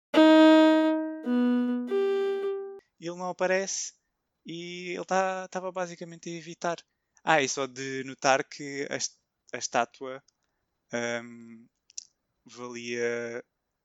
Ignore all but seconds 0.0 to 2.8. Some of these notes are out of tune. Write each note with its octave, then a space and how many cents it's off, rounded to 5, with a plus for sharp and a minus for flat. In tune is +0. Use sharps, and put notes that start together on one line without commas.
D#4 +20
B3 -10
G4 +5